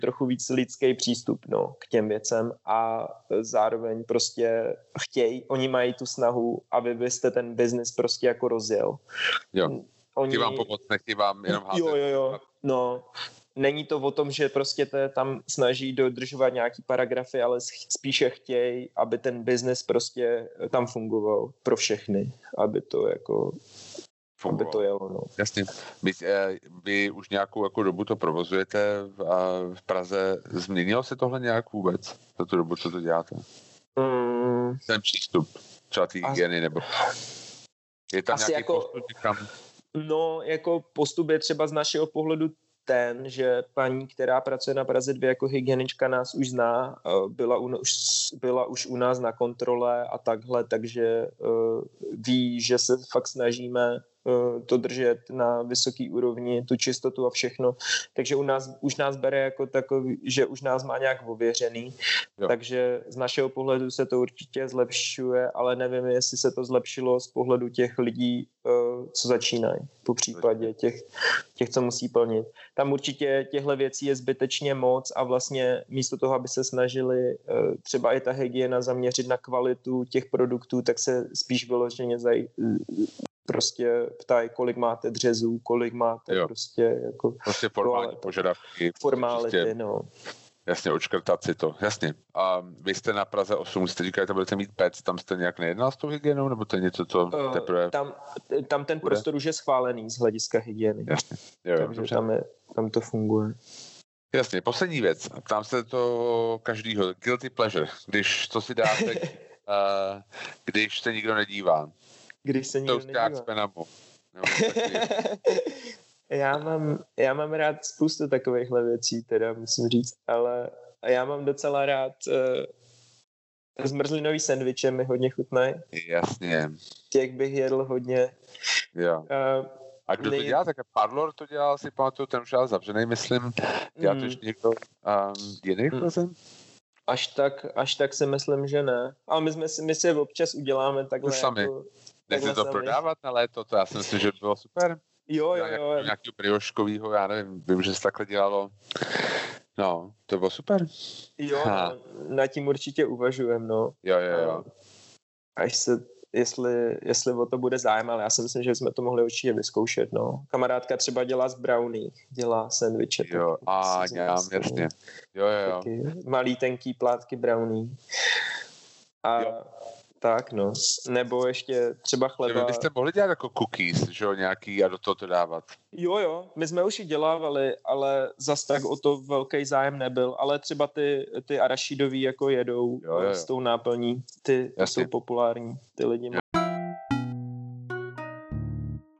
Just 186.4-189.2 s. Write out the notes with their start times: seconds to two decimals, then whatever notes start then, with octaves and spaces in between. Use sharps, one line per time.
186.54 F3 E4 E5 F5 G5 E6
187.11 B2 B3 C#4
187.90 F#4
188.18 D#4
188.51 D2 A2